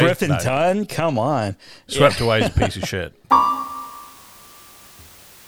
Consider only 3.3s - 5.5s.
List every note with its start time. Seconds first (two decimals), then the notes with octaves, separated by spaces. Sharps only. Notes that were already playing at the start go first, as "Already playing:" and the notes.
3.31 A#5 B5 C#6 D6